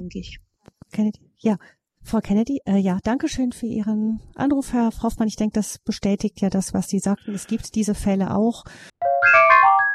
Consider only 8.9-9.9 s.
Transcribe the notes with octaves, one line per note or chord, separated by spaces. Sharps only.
C#5 F5
F6 G6 G#6 C7 D#7 E7
E5 D6 C#7 D7
C6 C#6 G6 A6 C7 D#7
G5 A#5 D6
G#6